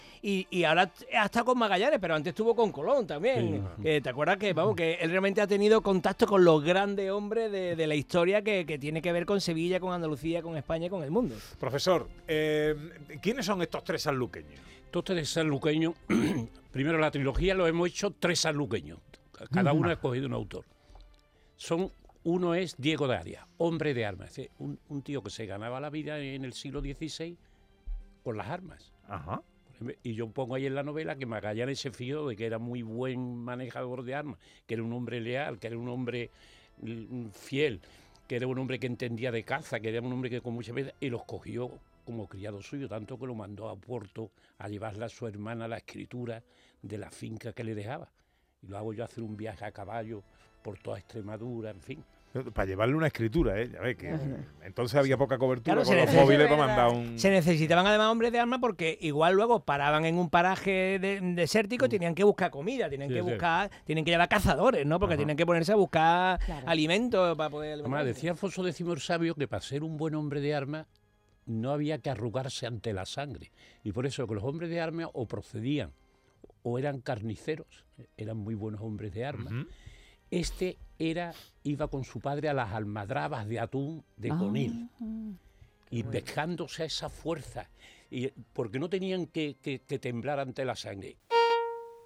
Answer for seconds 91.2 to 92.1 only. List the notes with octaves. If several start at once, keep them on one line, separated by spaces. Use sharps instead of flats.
A#4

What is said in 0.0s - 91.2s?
y, y ahora ha estado con Magallanes, pero antes estuvo con Colón también. ¿Te acuerdas que, vamos, que él realmente ha tenido contacto con los grandes hombres de, la historia que, tiene que ver con Sevilla, con Andalucía, con España y con el mundo? Profesor, eh, ¿quiénes son estos tres sanluqueños? Estos tres sanluqueños, primero la trilogía lo hemos hecho tres sanluqueños. Cada uno ha escogido un autor. Son uno es Diego de Arias, hombre de armas, un, un, tío que se ganaba la vida en el siglo XVI con las armas. Ajá. Y yo pongo ahí en la novela que Magallanes se fió de que era muy buen manejador de armas, que era un hombre leal, que era un hombre mm, fiel, que era un hombre que entendía de caza, que era un hombre que con mucha veces y los cogió como criado suyo, tanto que lo mandó a Puerto a llevarle a su hermana la escritura de la finca que le dejaba. Y lo hago yo hacer un viaje a caballo por toda Extremadura, en fin. Para llevarle una escritura, ¿eh? Ya ves que entonces había poca cobertura con los móviles para mandar un... Se necesitaban además hombres de armas porque igual luego paraban en un paraje desértico y mm. tenían que buscar comida, tienen que buscar, tienen que llevar cazadores, ¿no? Porque tienen que ponerse a buscar alimentos para poder... Además, decía Alfonso X el Sabio que para ser un buen hombre de armas no había que arrugarse ante la sangre. Y por eso que los hombres de armas o procedían o eran carniceros, eran muy buenos hombres de armas. Este era, iba con su padre a las almadrabas de atún de ah. Conil. y dejándose a esa fuerza, y, porque no tenían que, temblar ante la sangre.